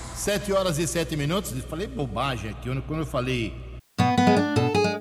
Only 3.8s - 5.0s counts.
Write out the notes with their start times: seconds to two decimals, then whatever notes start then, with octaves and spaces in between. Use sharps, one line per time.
3.98 B2 B3
4.18 B3
4.27 G#3
4.37 D4
4.56 B2 A4
4.74 G#4
4.84 G#3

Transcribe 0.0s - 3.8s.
Sete horas e sete minutos. Falei bobagem aqui. Quando eu falei